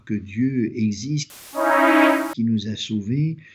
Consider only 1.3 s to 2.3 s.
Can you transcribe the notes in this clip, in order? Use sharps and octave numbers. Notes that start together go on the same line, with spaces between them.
C#4 D#4 E4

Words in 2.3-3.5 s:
qu'il nous a sauvés,